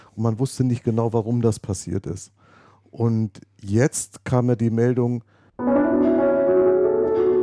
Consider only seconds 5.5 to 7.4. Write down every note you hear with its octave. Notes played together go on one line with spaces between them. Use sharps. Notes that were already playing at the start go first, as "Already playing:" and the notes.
B3
C#4
D4
E4
F#4
E4
C#4
E4
F#4
G#4
A4
A4
F#4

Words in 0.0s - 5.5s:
Und man wusste nicht genau, warum das passiert ist. Und jetzt kam ja die Meldung,